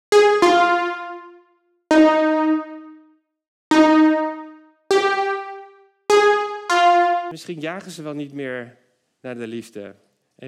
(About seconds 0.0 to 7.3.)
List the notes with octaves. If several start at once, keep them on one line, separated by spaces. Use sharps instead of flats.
G#4
F4
D#4
D#4
G4
G#4
F4